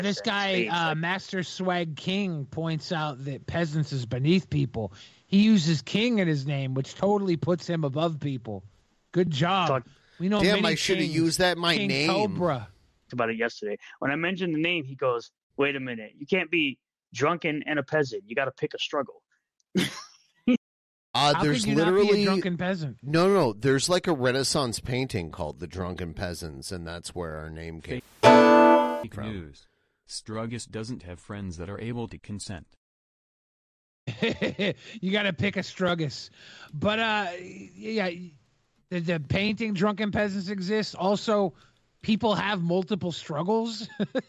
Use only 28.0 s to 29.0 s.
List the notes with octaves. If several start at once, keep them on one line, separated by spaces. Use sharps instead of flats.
B3 D4 E4 A4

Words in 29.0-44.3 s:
Fake from. news. Strugus doesn't have friends that are able to consent. you got to pick a strugus. But uh, yeah, the, the painting "Drunken Peasants" exists. Also, people have multiple struggles.